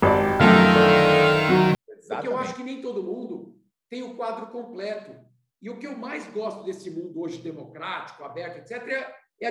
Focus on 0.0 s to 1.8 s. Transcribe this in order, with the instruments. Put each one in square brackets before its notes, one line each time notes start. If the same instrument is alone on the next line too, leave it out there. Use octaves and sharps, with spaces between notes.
[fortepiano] G#1 D5 [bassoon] G4
[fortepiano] F#2 F3 A3 [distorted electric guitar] D#3 [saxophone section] C4 E5 F5
[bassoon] D3
[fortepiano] F#3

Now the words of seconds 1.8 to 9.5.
Exatamente. Porque eu acho que nem todo mundo tem o quadro completo. E o que eu mais gosto desse mundo hoje democrático, aberto, etc., é, é a